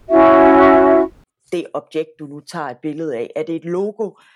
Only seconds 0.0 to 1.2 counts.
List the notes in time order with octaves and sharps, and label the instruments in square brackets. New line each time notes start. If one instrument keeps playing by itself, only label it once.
[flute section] C#4 E4 F#4 E5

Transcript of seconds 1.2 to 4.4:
det objekt, du nu tager et billede af. Er det et logo,